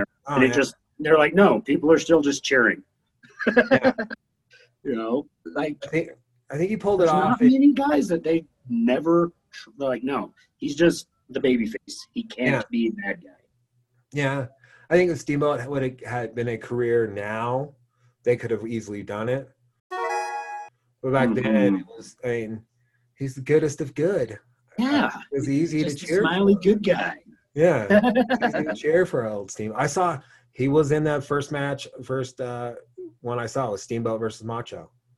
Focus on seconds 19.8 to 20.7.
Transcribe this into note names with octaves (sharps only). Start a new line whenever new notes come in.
F#4
A#4
E5
G#5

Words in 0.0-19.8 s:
there, Oh, and it yeah. just they're like, no, people are still just cheering. Yeah. you know, like I think I think he pulled it off. not many guys that they never—they're like, no, he's just the baby face. He can't Yeah. be a bad guy. Yeah, I think if Steamboat would have had been a career now, they could have easily done it.